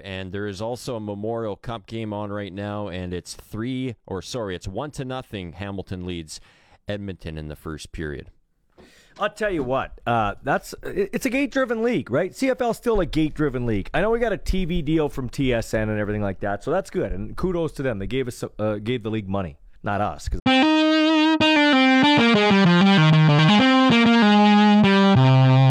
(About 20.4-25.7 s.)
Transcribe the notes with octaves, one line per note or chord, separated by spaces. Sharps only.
C4
D#4
D#4
D4
C4
D4
A#3
G#3
G3
F3
G3
D#3
D#3
D3
D#3
G#3
C4
A#3
A#3
G#3
G3
C3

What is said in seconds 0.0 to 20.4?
And there is also a Memorial Cup game on right now, and it's three, or sorry, it's one to nothing. Hamilton leads Edmonton in the first period. I'll tell you what, uh, that's it's a gate-driven league, right? CFL still a gate-driven league. I know we got a TV deal from TSN and everything like that, so that's good. And kudos to them; they gave us uh, gave the league money, not us, because